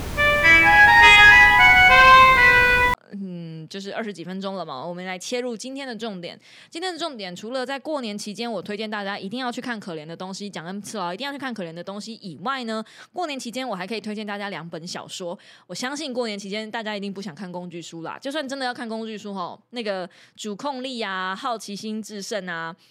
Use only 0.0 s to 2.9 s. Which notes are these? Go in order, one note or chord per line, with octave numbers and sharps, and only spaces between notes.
D5
E4
G#5
A#5
G#4
G#5
B5
F#5
C5
B4